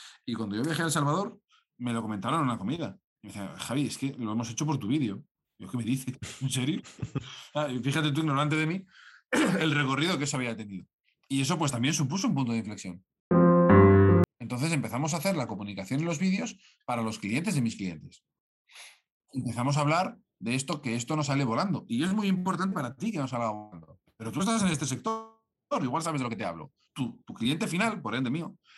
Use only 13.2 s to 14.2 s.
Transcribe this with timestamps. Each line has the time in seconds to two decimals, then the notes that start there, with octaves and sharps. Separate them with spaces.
13.31 F3 C4
13.69 G2
14.09 F3